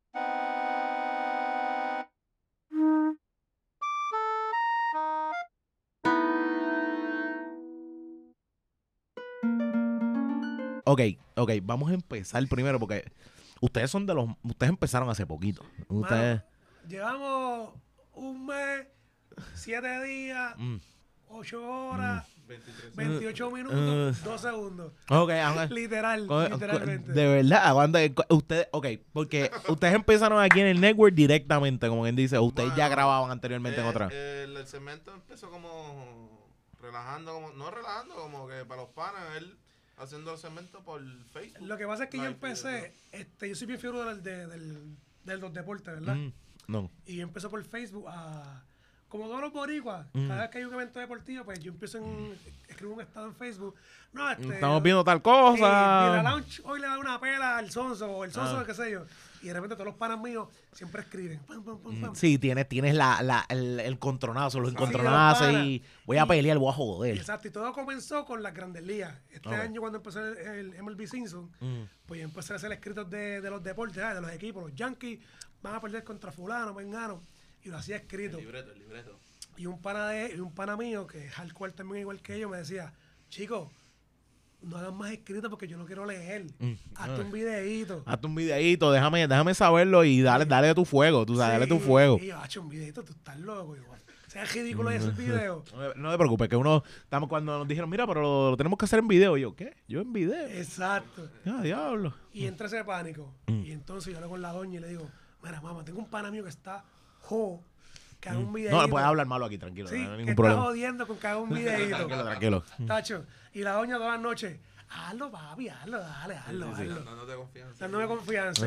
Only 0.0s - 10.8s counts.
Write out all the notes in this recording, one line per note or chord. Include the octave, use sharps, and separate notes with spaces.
B3 C4 D#4 F#5
D#4
D6
A4
A#5
D#4
F5
A3 B3 D#4 E4
B4
A#3
D5
A#3
A#3
C#4
D4
F#6
C5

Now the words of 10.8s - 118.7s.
Ok, ok, vamos a empezar primero porque ustedes son de los. Ustedes empezaron hace poquito. Ustedes. Llevamos un mes, siete días, Mm. ocho horas, 28 Uh, minutos, dos segundos. Ok, ajá. Literal, literalmente. De verdad, aguanta, co- ustedes, ok, porque ustedes empezaron aquí en el network directamente, como quien dice, ustedes ya grababan anteriormente en Eh, otra. eh, el, el segmento empezó como relajando, como no relajando, como que para los panas, él haciendo el segmento por Facebook. Lo que pasa es que yo empecé, este, yo soy bien figura del, de, del, del los deportes, ¿verdad? Mm, no. Y yo empecé por Facebook a... Como todos los boricuas, Mm. cada vez que hay un evento deportivo, pues yo empiezo en... Escribo un estado en Facebook. No, este... Estamos viendo tal eh, cosa. Mira, Lounge hoy le da una pela al Sonso, o el Sonso, Ah. qué sé yo. Y de repente todos los panas míos siempre escriben. Pam, pam, pam, pam. Sí, tienes, tienes la, la, el, el contronazo, los Sí, encontronazos panas. y voy a pelear, voy a joder. Exacto, y todo comenzó con las grandes ligas. Este año cuando empezó el, el MLB Simpson, Mm. pues yo empecé a hacer escritos de, de los deportes, de los equipos. Los Yankees van a perder contra fulano, vengano. Y lo hacía escrito. El libreto, el libreto. Y un pana de y un pana mío, que es hardcore también igual que yo, me decía, chico, no hagas más escrito porque yo no quiero leer. Mm. Hazte un videíto. Hazte un videíto, déjame, déjame saberlo y dale, dale tu fuego, tú sabes, dale tu fuego. Y yo, "Hacho, un videito, tú estás loco. Yo, sea ridículo ese video. No, te preocupes, que uno, estamos cuando nos dijeron, mira, pero lo, lo tenemos que hacer en video. Y yo, ¿qué? Yo en video. Exacto. Ah, diablo. Y entra ese pánico. Mm. Y entonces yo hablo con la doña y le digo, mira, mamá, tengo un pana mío que está jo, que haga un videito. Mm. No, puedes hablar malo aquí, tranquilo, Sí, no hay que ningún está problema. jodiendo con que haga un videito. Tranquilo, tranquilo. Tacho. Y la doña todas las noches, hazlo, papi, hazlo, dale, hazlo, hazlo. Dándote confianza. Dándome confianza.